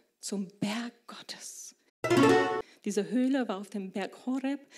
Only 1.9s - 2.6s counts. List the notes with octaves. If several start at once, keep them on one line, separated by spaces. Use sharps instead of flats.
E5
F4
C#4
A4
F#4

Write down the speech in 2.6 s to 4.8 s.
Diese Höhle war auf dem Berg Horeb.